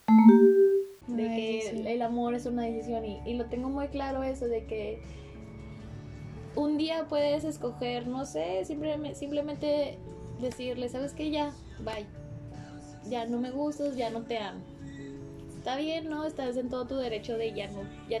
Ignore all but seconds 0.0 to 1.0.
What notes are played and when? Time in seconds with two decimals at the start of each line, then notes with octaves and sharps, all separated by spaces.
0.08 A3
0.18 A#3
0.29 G4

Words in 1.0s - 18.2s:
de Una que decisión. el amor es una decisión y, y lo tengo muy claro eso, de que un día puedes escoger, no sé, simplemente, simplemente decirle, ¿sabes qué? Ya, bye. Ya no me gustas, ya no te amo. Está bien, ¿no? Estás en todo tu derecho de ya no, ya